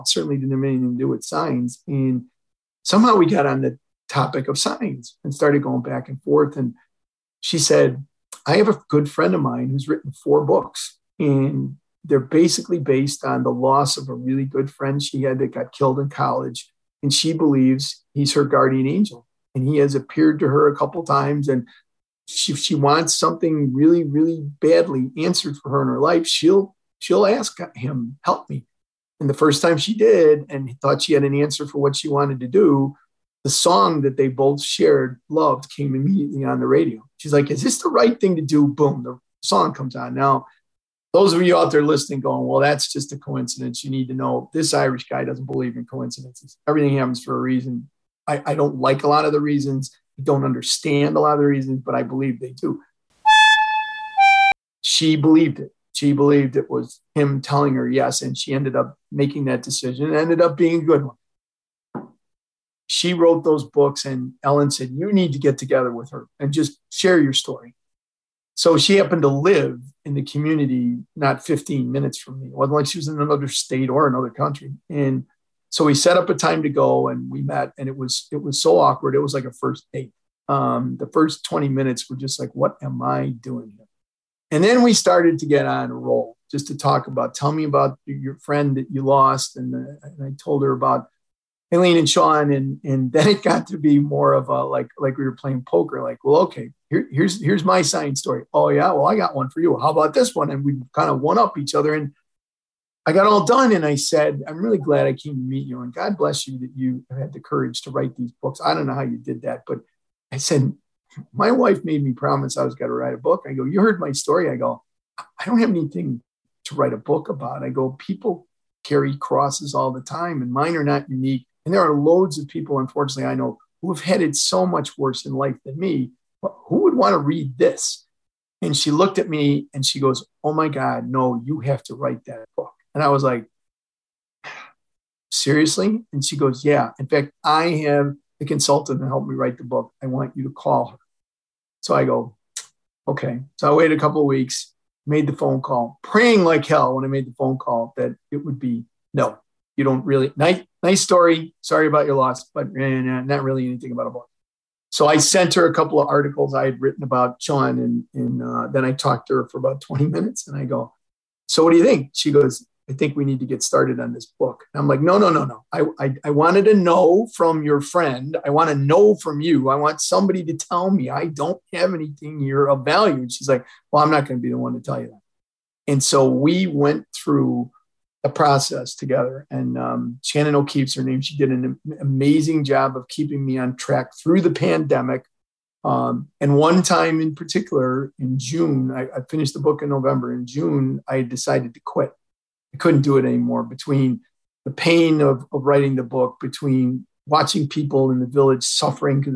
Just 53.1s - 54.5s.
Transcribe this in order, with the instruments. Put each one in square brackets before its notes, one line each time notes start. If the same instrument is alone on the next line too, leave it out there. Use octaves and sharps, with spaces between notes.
[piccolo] A5
G5